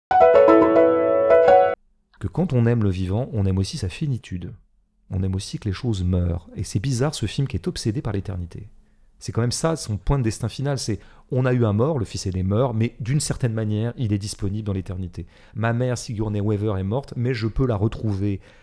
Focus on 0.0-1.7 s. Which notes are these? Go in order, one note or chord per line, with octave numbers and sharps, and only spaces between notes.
F#5
B4 E5
A4 C#5
E4 A4
E4 A4
B4 E5
B4 E5
C#5 F#5